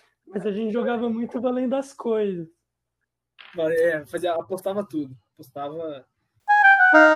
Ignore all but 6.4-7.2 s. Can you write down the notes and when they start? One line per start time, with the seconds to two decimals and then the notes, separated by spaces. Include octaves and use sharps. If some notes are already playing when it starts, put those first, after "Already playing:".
6.49 G#5
6.63 G5
6.79 F#5
6.93 D#4 F5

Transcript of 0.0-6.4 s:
Mas a gente jogava muito valendo as coisas. É, fazia, apostava tudo. Apostava